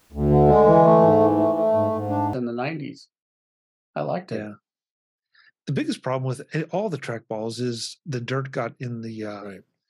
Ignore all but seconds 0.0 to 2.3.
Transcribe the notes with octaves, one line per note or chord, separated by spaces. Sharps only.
D2
D3
G#3
E3
A3
G#2
E3
A3
A3
G#2
G#2
D4